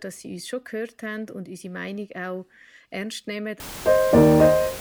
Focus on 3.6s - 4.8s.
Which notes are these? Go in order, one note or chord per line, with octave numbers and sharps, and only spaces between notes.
C5 D#5
D#2 D#3 A#4 D5
C5 D#5